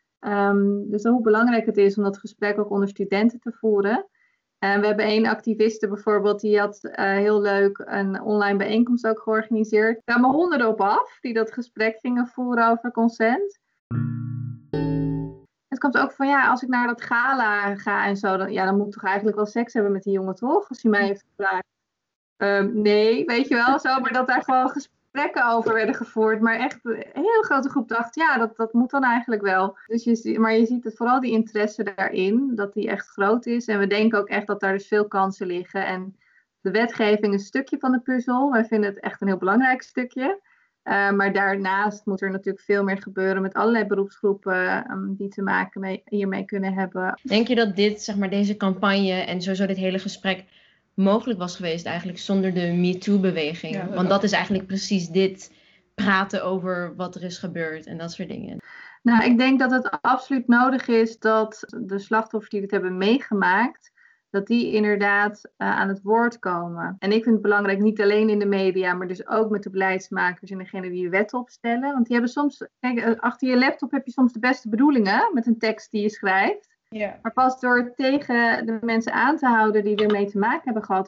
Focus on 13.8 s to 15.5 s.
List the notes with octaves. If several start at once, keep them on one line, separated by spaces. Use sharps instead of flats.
A#2 D3
A1 D#3 C#4 G4 A4